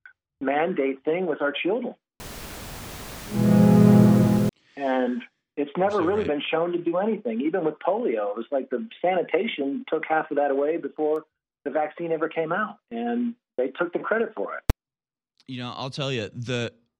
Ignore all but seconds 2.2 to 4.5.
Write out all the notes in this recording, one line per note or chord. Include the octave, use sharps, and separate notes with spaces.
G#2 B2 E3 F3 G#3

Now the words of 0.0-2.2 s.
mandate thing with our children,